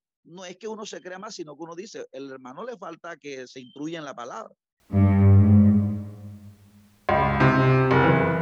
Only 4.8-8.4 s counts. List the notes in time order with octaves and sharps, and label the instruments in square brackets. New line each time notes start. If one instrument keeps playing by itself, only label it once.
[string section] G2
G#2
[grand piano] C#2
C3
F#1
E3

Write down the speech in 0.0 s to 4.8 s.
no es que uno se crea más, sino que uno dice, el hermano le falta que se instruya en la palabra.